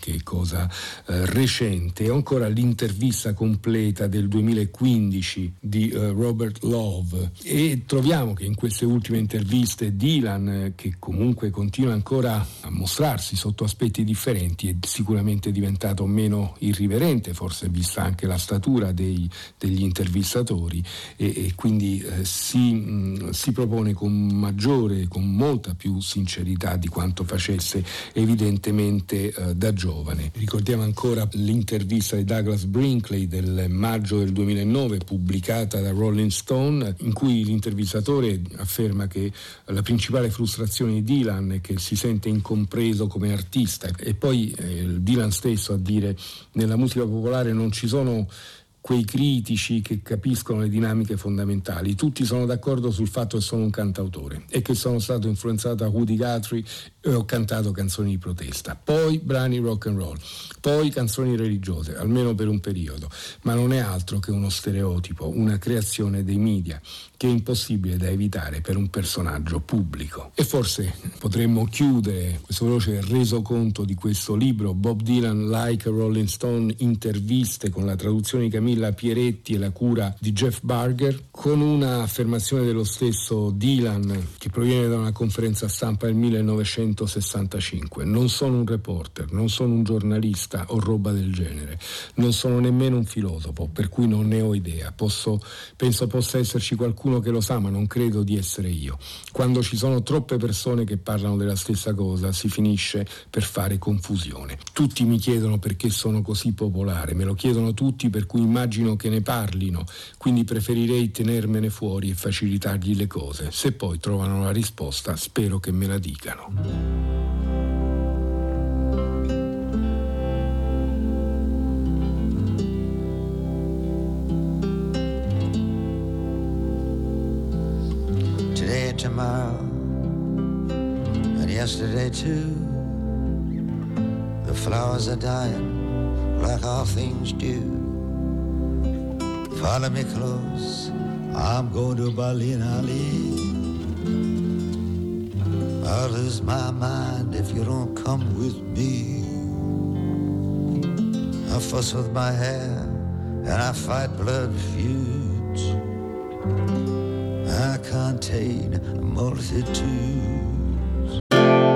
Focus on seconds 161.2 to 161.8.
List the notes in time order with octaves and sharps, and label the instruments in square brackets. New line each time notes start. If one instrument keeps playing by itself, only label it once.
[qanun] C3 F3 A3 D5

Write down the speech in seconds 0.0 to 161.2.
che è cosa eh, recente, e ancora l'intervista completa del 2015 di eh, Robert Love. E troviamo che in queste ultime interviste Dylan, eh, che comunque continua ancora a mostrarsi sotto aspetti differenti, è sicuramente diventato meno irriverente, forse vista anche la statura dei, degli intervistatori, e, e quindi eh, si ehm, si propone con maggiore, con molta più sincerità di quanto facesse evidentemente eh, da giovane. Ricordiamo ancora l'intervista di Douglas Brinkley del maggio del 2009 pubblicata da Rolling Stone in cui l'intervistatore afferma che la principale frustrazione di Dylan è che si sente incompreso come artista e poi eh, Dylan stesso a dire nella musica popolare non ci sono quei critici che capiscono le dinamiche fondamentali. Tutti sono d'accordo sul fatto che sono un cantautore e che sono stato influenzato da Woody Guthrie e ho cantato canzoni di protesta, poi brani rock and roll, poi canzoni religiose, almeno per un periodo, ma non è altro che uno stereotipo, una creazione dei media che è impossibile da evitare per un personaggio pubblico. E forse potremmo chiudere questo veloce resoconto di questo libro, Bob Dylan Like a Rolling Stone, interviste con la traduzione di Camilla Pieretti e la cura di Jeff Barger, con una affermazione dello stesso Dylan che proviene da una conferenza stampa del 1965. Non sono un reporter, non sono un giornalista o roba del genere, non sono nemmeno un filosofo, per cui non ne ho idea. Posso, penso possa esserci qualcuno che lo sa, ma non credo di essere io. Quando ci sono troppe persone che parlano della stessa cosa, si finisce per fare confusione. Tutti mi chiedono perché sono così popolare, me lo chiedono tutti, per cui immagino che ne parlino, quindi preferirei tenermene fuori e facilitargli le cose. Se poi trovano la risposta, spero che me la dicano. tomorrow and yesterday too. The flowers are dying like all things do. Follow me close, I'm going to Berlin, Ali. I'll lose my mind if you don't come with me. I fuss with my hair and I fight blood feuds. I contain multitudes.